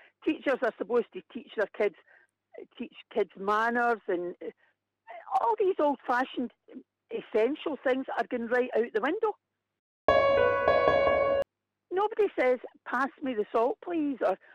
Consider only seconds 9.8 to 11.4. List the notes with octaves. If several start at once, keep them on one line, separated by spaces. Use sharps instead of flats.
C#5
B4
C#5
C#5
C#5